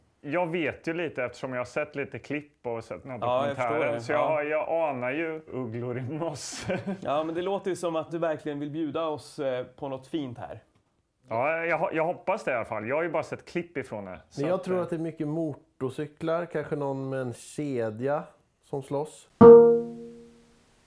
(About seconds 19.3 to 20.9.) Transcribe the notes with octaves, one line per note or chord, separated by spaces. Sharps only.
A#3